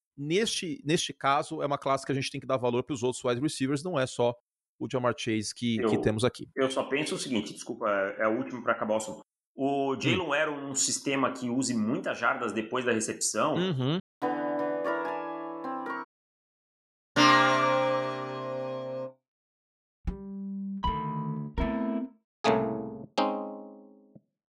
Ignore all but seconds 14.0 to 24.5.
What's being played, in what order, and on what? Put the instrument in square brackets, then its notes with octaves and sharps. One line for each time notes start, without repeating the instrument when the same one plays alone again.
[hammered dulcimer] D3 E3 B3
E3
E4 A#4 C#5 D5
G#5 A5
C4
A#4 C#6
[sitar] C3 A#3 D4
[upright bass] G3
[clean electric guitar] D2 B5 [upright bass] D#3 A3
[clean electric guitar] A3 E4 A#4 [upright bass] B3 C4
[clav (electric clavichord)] C2 A2 C#3 A3 A#3 G#4
G#3 C4 C#4 D#4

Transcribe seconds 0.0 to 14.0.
neste, neste caso é uma classe que a gente tem que dar valor para os outros wide receivers, não é só o Jamar Chase que, Eu- que temos aqui. Eu só penso o seguinte, desculpa, é, é o último para acabar o assunto. O Hum. Jalen era um sistema que use muitas jardas depois da recepção, Uhum.